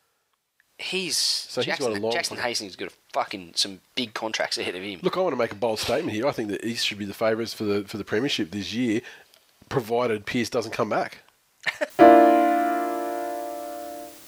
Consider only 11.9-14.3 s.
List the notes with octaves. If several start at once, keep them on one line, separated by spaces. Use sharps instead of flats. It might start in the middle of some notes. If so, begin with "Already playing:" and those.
A#3 D4 E4 F4